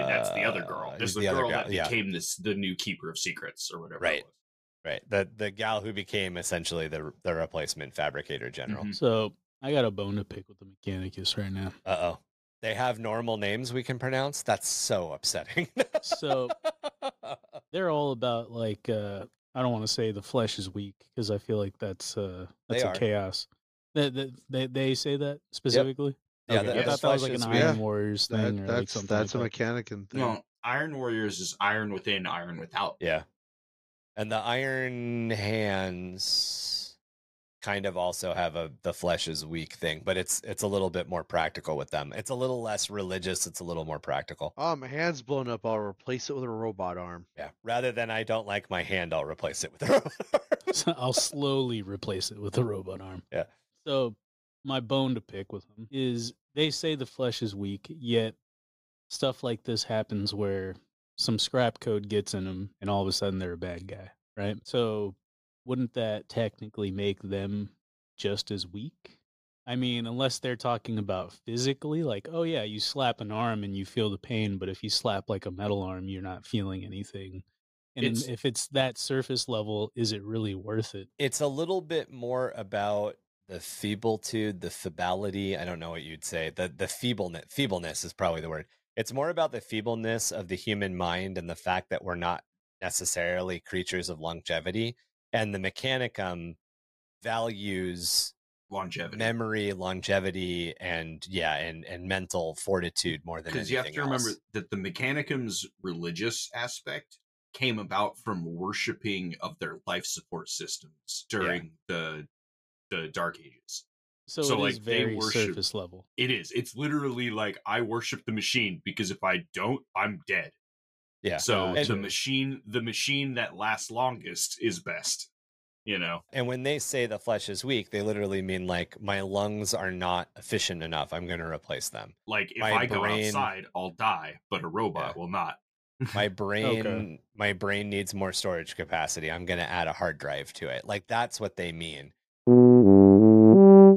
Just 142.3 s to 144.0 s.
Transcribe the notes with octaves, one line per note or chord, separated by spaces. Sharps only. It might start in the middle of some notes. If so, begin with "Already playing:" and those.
B2
G2
A2
G3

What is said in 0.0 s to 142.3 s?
That's the other girl. There's the, the girl that yeah. became this the new keeper of secrets or whatever. Right. It was. Right. The the gal who became essentially the the replacement fabricator general. Mhm. So I got a bone to pick with the Mechanicus right now. Uh oh. They have normal names we can pronounce. That's so upsetting. So they're all about like uh I don't want to say the flesh is weak because I feel like that's uh that's They a are. chaos. They, they they they say that specifically. Yeah, okay. the- I thought that was like an Iron weak. Warriors That, thing or like that's something. that's a like that. mechanic and thing. No, Iron Warriors is iron within, iron without. yeah. And the Iron Hands kind of also have a the flesh is weak thing, but it's it's a little bit more practical with them. It's a little less religious, it's a little more practical. Oh, my hand's blown up. I'll replace it with a robot arm. Yeah. Rather than I don't like my hand, I'll replace it with a So I'll slowly replace it with a robot arm. Yeah. So my bone to pick with them is they say the flesh is weak, yet stuff like this happens where some scrap code gets in them and all of a sudden they're a bad guy, right? So wouldn't that technically make them just as weak? I mean, unless they're talking about physically, like, oh yeah, you slap an arm and you feel the pain, but if you slap like a metal arm, you're not feeling anything. And It's- if it's that surface level, is it really worth it? it's a little bit more about the feeblitude, the feebility. I don't know what you'd say. The the feebleness feebleness is probably the word. It's more about the feebleness of the human mind and the fact that we're not necessarily creatures of longevity. And the mechanicum values Longevity. memory, longevity, and yeah, and and mental fortitude more than Because you have to remember that the Mechanicum's religious aspect came about from worshiping of their life support systems during the the Dark Ages. So, So, it is like, they very worship- surface level. It is. It's literally like I worship the machine because if I don't, I'm dead. Yeah. So Gotcha. the machine, the machine that lasts longest is best. You know, And when they say the flesh is weak, they literally mean like my lungs are not efficient enough. I'm going to replace them. like if My I go outside, I'll die, but a robot Yeah. will not. my brain Okay. my brain needs more storage capacity i'm going to add a hard drive to it like that's what they mean